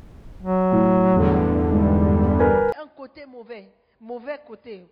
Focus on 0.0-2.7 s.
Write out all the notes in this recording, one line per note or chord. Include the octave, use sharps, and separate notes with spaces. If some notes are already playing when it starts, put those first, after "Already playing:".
F#3
A2
E2 G2 D3
G#2 G3
A#4 B4 G#5